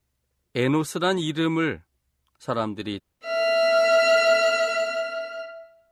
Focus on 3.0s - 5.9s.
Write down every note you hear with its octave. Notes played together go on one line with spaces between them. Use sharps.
E5 F6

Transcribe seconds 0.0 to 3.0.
에노스란 이름을 사람들이